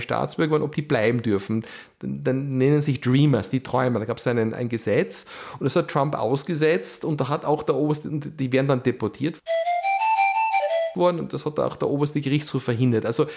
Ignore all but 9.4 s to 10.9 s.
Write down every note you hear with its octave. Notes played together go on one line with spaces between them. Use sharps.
E5
F5
G5
A5
G5
A5
G5
D5
E5